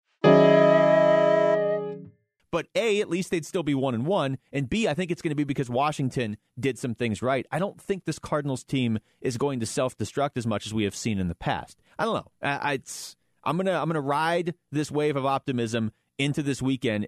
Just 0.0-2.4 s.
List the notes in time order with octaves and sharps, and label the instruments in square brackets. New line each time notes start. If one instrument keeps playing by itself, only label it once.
[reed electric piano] D#3 F#3 C#4 [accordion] E4 [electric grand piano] G#4 D5 [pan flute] D#5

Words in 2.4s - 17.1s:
But a, at least they'd still be one and one, and b, I think it's going to be because Washington did some things right. I don't think this Cardinals team is going to self destruct as much as we have seen in the past. I don't know. I, I, it's I'm gonna I'm gonna ride this wave of optimism into this weekend